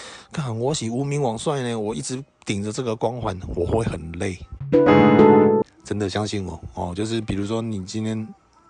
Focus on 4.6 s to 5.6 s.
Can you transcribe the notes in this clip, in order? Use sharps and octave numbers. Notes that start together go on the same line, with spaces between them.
C#3
D4 E4 B4
G#2 D3 G#3 G#4 C#5
A#2 A3
G#3 F#4 A4